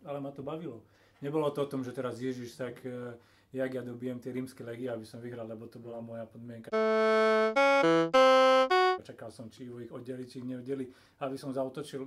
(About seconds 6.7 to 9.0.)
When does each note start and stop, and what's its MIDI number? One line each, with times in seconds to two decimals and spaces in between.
6.73 7.48 57
7.56 7.82 61
7.83 8.03 52
8.14 8.63 60
8.71 8.92 66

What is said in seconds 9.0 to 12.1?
Čakal som, či ich oddeli, či ich neoddeli, aby som zautočil.